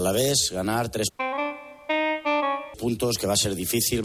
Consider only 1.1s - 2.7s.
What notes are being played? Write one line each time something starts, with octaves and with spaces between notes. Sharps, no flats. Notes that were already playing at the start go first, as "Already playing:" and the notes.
C4
C#4
D4
D#4
D4
C#4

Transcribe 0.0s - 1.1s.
Alavés, ganar tres